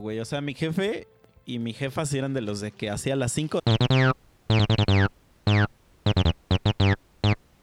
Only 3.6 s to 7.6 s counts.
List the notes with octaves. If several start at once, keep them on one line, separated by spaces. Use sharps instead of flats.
A#2
A2
B2
C3
A2
G#2
A2
G#2
G2
G#2
G#2
F#2
E2
F#2
G#2
G2
G#2